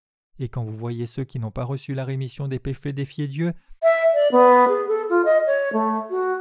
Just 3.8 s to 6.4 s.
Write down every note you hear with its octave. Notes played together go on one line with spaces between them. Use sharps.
E5
D5
B3
G#4
A4
F4
D#5
C#5
A3
F#4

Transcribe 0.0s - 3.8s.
Et quand vous voyez ceux qui n'ont pas reçu la rémission des péchés défier Dieu,